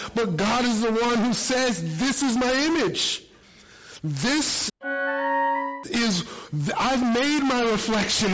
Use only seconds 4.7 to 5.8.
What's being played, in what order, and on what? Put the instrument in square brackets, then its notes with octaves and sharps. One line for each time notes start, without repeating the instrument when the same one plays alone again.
[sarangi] C#4 [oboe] F#5
[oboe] A5
A#5
B5